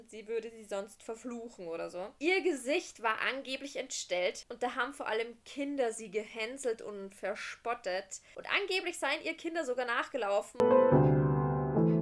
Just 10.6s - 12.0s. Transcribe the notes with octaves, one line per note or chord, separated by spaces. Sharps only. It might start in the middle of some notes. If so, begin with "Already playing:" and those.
Already playing: A2 G3 B3 A4 B4
C5
D2 C3 G3
E3 A3